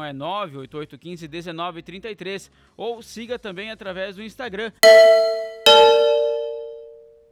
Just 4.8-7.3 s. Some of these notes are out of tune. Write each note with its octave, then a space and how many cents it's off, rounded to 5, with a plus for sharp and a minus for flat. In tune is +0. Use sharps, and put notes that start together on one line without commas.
A4 +40 E5 +0
A#4 -20 D5 +0 A5 -30